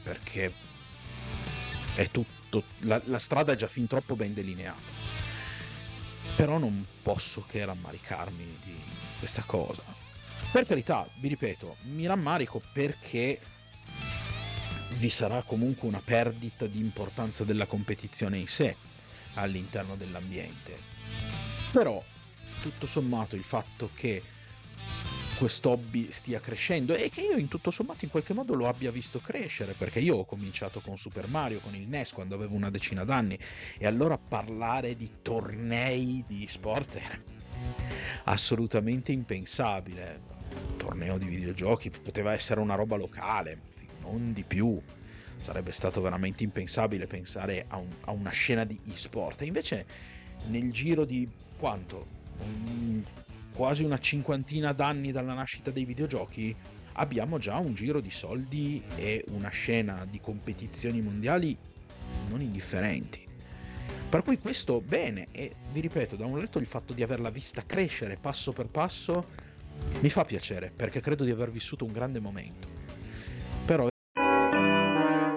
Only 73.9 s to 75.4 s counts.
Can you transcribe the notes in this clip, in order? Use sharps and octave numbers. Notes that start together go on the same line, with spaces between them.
D#2 A#2 C#4 B4
G2 E3 D4 B4 D5
D#3